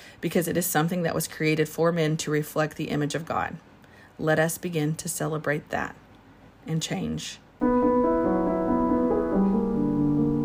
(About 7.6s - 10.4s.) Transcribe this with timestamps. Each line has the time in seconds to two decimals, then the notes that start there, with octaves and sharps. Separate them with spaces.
7.61 B3
7.82 B3
8.03 E4
8.24 F#3
8.46 E4
8.68 B3
8.89 B3
9.10 G#4
9.32 G3
9.53 A#3
9.75 D3
9.96 D3
10.17 A#3